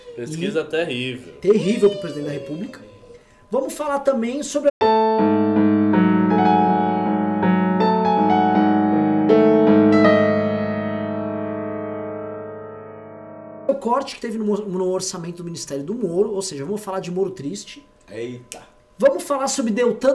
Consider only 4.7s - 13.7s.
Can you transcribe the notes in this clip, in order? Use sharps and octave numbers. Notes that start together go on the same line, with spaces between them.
A3 A5
G#2
G#2
F#3
A3 G#5
F#5
G#5
G#2
G#2
F#3
A3 A5
G#5
G#2
F#5
G#2 F#5
D#3
A3
G#2
E5
G#2 D#5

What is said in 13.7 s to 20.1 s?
o corte que teve no, no orçamento do Ministério do Moro, ou seja, vamos falar de Moro triste. Eita. Vamos falar sobre Deltan